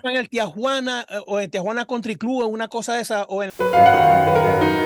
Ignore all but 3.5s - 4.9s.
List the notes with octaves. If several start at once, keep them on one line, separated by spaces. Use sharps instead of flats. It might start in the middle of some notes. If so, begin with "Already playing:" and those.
F#3 B4
F#2 F5
F#5
D#3 F5
F#2
F#3 B4
A#4
F#2
F#3 D#4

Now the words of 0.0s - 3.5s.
en el Tijuana eh, o en Tijuana Country Club, una cosa de esa, o en